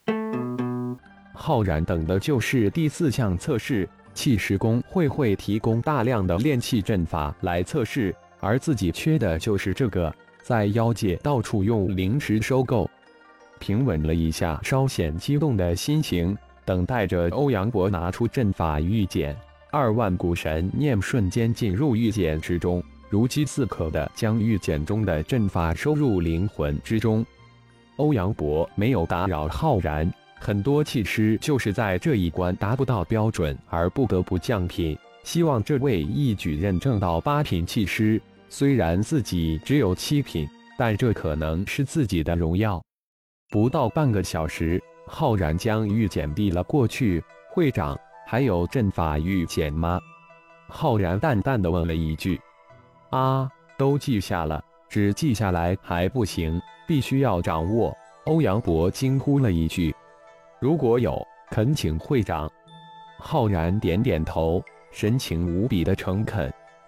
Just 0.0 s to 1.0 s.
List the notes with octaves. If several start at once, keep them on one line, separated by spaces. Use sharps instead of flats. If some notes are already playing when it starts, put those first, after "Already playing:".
A3
B2
B2